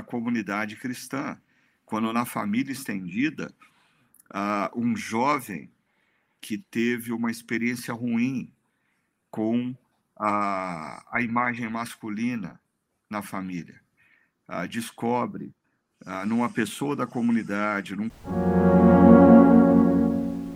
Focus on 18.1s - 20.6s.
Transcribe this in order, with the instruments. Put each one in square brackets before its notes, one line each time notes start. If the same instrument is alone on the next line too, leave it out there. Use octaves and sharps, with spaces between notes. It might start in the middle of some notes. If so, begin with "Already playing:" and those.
[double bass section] F2 F#3 A#3 C#4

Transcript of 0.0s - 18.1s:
comunidade cristã. Quando na família estendida, uh, um jovem que teve uma experiência ruim com a, a imagem masculina na família, uh, descobre ah, numa pessoa da comunidade, num